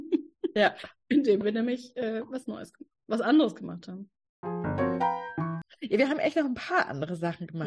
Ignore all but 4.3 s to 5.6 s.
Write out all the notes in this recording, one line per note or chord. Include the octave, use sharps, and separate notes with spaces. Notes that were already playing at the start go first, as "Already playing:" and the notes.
F3 G#4
G1
F3 C4 F#4 A#4 C#5
B4 F5 G5 A#5 B5 G6
E3 C#6